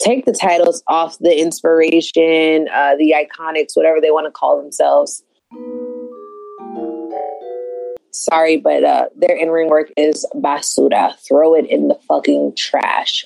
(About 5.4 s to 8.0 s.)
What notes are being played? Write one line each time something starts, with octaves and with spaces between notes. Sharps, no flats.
A#3 B3 D#4 B4
G#4 D6
G#3 A#3 F4 G4 G5
E4 F4 A#4 D#5 F5 G#5
G#4 A4 C#5 D5 F#5 G5
F#4 G4 B4 F5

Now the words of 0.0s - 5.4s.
Take the titles off the inspiration, uh, the iconics, whatever they want to call themselves.